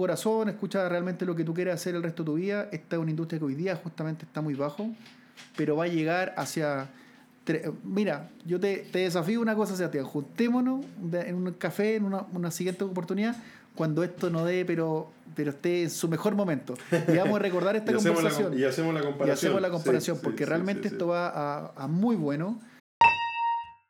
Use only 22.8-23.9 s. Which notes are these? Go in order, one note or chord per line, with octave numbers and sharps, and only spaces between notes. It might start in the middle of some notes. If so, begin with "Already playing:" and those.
A#5 E7